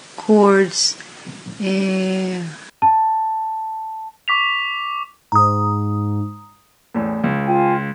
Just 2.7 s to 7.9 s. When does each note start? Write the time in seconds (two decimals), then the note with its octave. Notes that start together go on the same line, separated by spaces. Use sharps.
2.82 A5
4.28 C#6 D6 B6 F7
5.32 G#2 A#5 D#6
6.94 A1 E2 A2
7.24 C#2
7.45 F4 G5 G#5